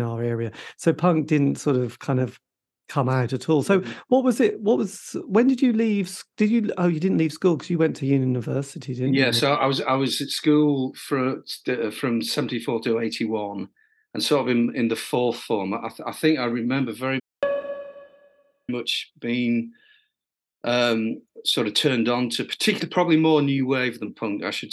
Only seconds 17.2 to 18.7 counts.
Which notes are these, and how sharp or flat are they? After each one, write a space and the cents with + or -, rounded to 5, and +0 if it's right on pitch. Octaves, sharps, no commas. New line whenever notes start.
C#5 +30